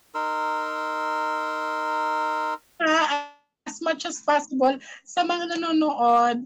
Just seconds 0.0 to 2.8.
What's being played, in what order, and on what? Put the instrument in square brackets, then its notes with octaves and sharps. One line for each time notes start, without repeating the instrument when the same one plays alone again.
[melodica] D#4 A#4 C6 E6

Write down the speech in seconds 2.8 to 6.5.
nga as much as possible sa mga nanonood,